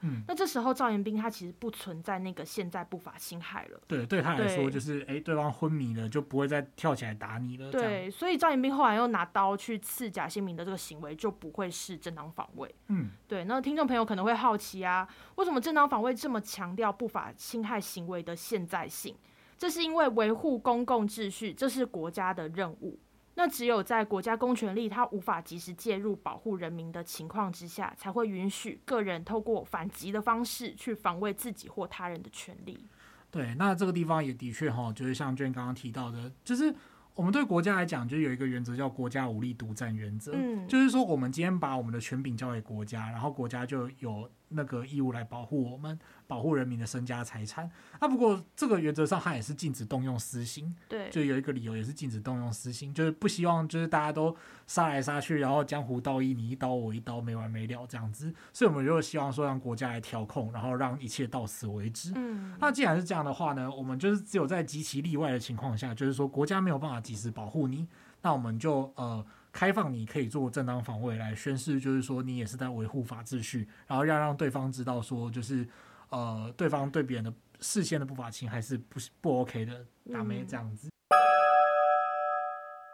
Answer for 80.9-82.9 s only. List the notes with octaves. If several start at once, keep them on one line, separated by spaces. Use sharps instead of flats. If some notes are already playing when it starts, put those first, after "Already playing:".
D5 F#5 D#6 E6 G#6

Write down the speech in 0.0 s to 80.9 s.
嗯，那这时候赵延斌他其实不存在那个现在不法侵害了。对，对他来说就是，哎，对方昏迷了，就不会再跳起来打你了。对，所以赵延斌后来又拿刀去刺贾新明的这个行为就不会是正当防卫。嗯，对。那听众朋友可能会好奇啊，为什么正当防卫这么强调不法侵害行为的现在性？这是因为维护公共秩序，这是国家的任务。那只有在国家公权力它无法及时介入保护人民的情况之下，才会允许个人透过反击的方式去防卫自己或他人的权利。对，那这个地方也的确哈，就是像娟刚刚提到的，就是。我们对国家来讲，就有一个原则叫国家武力独占原则，嗯，就是说我们今天把我们的权柄交给国家，然后国家就有那个义务来保护我们。保护人民的身家财产。那、啊、不过这个原则上，它也是禁止动用私刑。对，就有一个理由，也是禁止动用私刑，就是不希望就是大家都杀来杀去，然后江湖道义，你一刀我一刀，没完没了这样子。所以我们就希望说，让国家来调控，然后让一切到此为止。嗯，那既然是这样的话呢，我们就是只有在极其例外的情况下，就是说国家没有办法及时保护你，那我们就呃开放你可以做正当防卫来宣示，就是说你也是在维护法秩序，然后要让对方知道说就是。呃，对方对别人的视线的不法侵害是不不 OK 的，打没这样子。